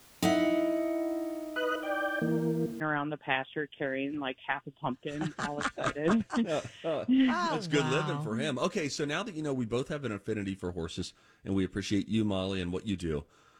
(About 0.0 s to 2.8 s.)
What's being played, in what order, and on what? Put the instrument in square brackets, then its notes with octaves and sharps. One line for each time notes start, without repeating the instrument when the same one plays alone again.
[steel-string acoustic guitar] D#4 E4 F#5
[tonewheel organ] B4 D#5 F#6
D5 G5
E3 A#3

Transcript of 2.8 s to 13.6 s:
around the pasture carrying like half a pumpkin, all excited. That's good wow. living for him. Okay, so now that you know we both have an affinity for horses and we appreciate you, Molly, and what you do,